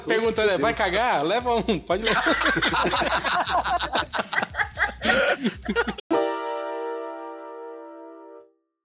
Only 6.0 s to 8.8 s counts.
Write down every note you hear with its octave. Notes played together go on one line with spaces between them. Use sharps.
E4 G4 A#4 D5